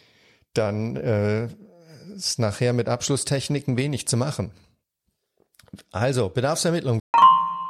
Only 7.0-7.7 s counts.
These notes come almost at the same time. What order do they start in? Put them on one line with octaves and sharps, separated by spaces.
A#5 C#6 C6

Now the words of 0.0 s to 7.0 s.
dann äh, ist nachher mit Abschlusstechniken wenig zu machen. Also, Bedarfsermittlung.